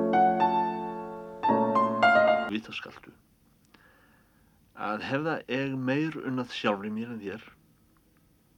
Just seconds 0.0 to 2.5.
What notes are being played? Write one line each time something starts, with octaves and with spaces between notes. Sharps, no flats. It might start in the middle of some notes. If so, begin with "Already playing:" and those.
Already playing: F3 A3 C#4
F#5
A5
A5
A#2 A3 C#4 A#5
C6
F5
D#5
F5